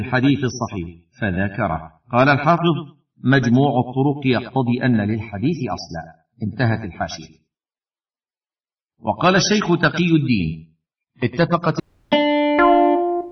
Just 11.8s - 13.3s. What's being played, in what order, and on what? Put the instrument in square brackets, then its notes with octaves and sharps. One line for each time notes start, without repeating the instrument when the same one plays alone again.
[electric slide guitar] D4
[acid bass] F4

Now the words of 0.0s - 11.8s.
الحديث الصحيح فذكره. قال الحافظ مجموع الطرق يقتضي أن للحديث أصلا. انتهت الحاشية. وقال الشيخ تقي الدين اتفقت